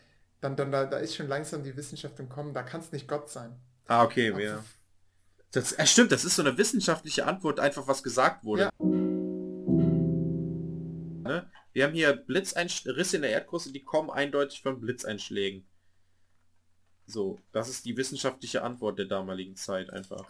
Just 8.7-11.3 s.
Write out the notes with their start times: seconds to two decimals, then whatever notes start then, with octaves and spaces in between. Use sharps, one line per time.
8.80 F#3 C4 D#4
9.67 E2 C3 F#3 C4 E4